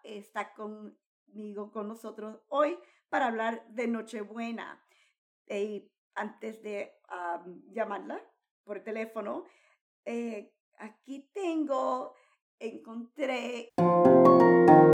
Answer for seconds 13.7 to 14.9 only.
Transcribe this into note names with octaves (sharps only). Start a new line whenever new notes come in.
F3
C3
C#6
A#4
D#3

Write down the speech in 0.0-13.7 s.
está conmigo, con nosotros hoy para hablar de Nochebuena. Y antes de llamarla por teléfono, eh, aquí tengo, encontré